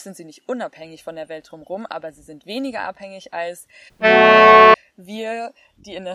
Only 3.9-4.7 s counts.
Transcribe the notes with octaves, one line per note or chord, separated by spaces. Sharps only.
B2 F#3 A3